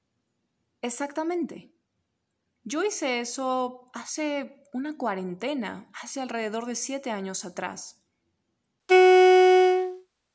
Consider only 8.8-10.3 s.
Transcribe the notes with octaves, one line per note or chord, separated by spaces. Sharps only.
F#4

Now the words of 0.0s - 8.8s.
Exactamente. Yo hice eso hace una cuarentena, hace alrededor de siete años atrás.